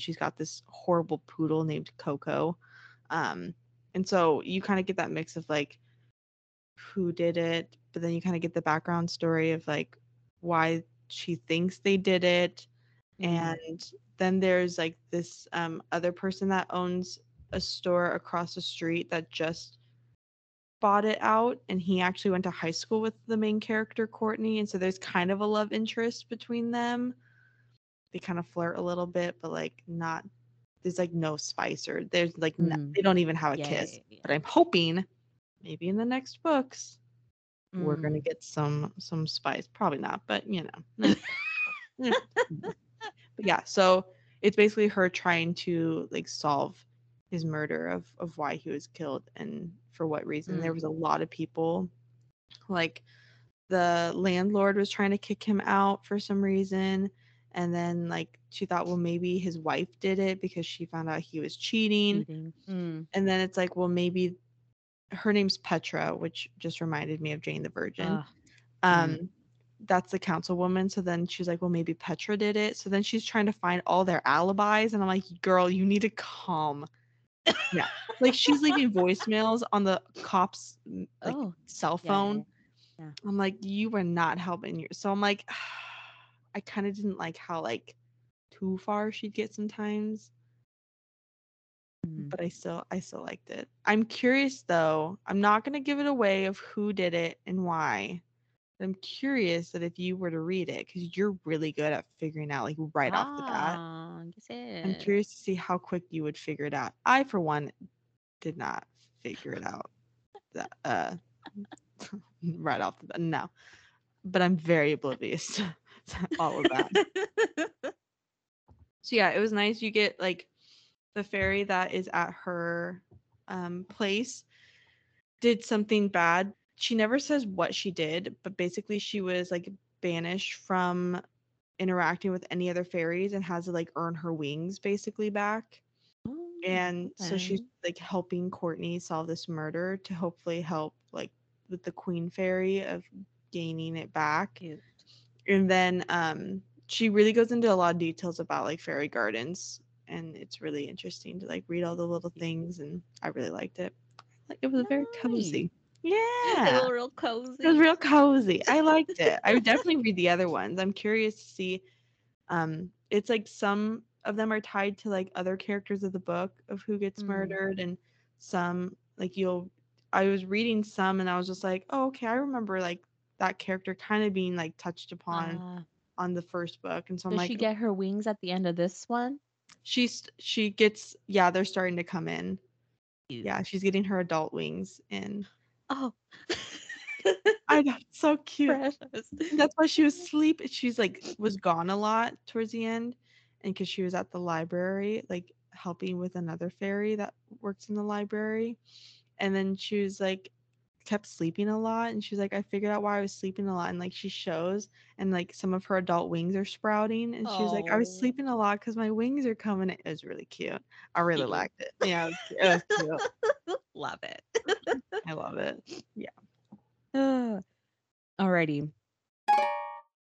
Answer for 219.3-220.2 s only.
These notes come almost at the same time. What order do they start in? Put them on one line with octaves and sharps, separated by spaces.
G#5 C#6 D5 A#5